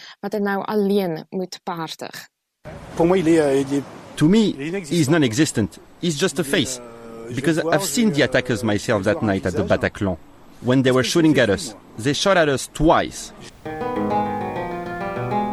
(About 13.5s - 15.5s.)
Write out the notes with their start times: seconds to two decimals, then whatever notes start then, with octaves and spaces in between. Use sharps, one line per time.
13.65 D#3
13.81 B3
13.96 G#2
14.10 G#3
14.26 D#3
14.41 F#3
14.56 F3
14.71 F4
14.86 F4
15.01 G3
15.16 B2
15.31 G#3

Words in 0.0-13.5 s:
wat hy nou alleen moet behartig. To me, he's non-existent. He's just a face. Because I've seen the attackers myself that night at the Bataclan. When they were shooting at us, they shot at us twice.